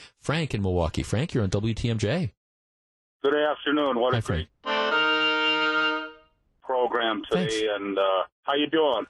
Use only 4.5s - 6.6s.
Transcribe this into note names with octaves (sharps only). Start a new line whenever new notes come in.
A3 C4 D4
D#4 A#4 F6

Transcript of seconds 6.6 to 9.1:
program today, Thanks. and uh, how you doing?